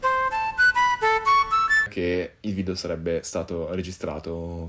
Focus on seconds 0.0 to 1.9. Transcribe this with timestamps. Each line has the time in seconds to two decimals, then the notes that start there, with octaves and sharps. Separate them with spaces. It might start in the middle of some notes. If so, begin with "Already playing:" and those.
0.03 C5
0.31 A5
0.58 F#6
0.75 B5
1.02 A4
1.26 C#6
1.51 E6
1.69 A6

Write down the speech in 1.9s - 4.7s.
che il video sarebbe stato registrato